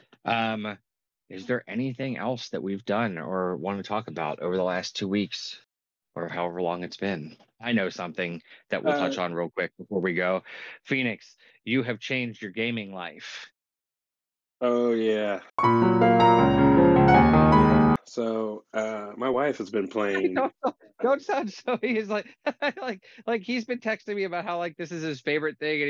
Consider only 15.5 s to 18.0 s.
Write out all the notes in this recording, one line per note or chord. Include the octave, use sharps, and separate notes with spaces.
C#6
A#2 B5
F#3
A#3 F5
A#2 A#5
C#2
C#3
F3
C#2
F#5
D#2 G#5
D#3
G#3 B5
D#2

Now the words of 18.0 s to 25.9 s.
So uh, my wife has been playing. don't, don't sound so. He's like, like, like he's been texting me about how like this is his favorite thing and